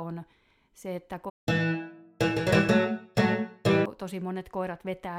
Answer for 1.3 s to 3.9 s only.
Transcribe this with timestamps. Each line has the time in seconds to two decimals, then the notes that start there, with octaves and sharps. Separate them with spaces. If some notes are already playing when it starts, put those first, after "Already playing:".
1.48 E3
2.21 E3
2.36 E3
2.47 F#3
2.52 E3 G3
2.69 F#3 A3
3.17 F#3 A3
3.65 E3 G3